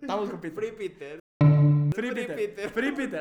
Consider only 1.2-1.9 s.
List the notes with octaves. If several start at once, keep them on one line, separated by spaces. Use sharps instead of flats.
D3